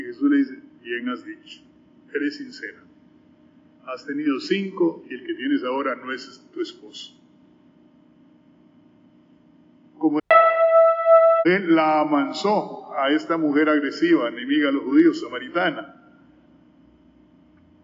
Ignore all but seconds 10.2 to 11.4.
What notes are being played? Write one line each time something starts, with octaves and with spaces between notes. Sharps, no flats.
E5